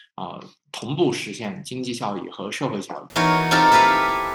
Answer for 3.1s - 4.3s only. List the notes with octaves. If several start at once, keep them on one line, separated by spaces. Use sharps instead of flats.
E3 B3 D#4 F#4 A#4 C#5
C4 D#4 F4 G4 A4 A#4
E4 G4 A4 B4 F5